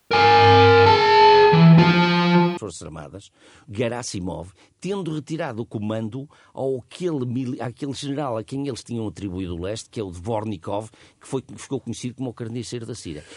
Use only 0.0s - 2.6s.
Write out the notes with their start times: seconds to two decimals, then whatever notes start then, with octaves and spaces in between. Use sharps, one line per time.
0.11 A#4 G#5
0.86 G#4 A5
1.53 E3
1.78 F3 F4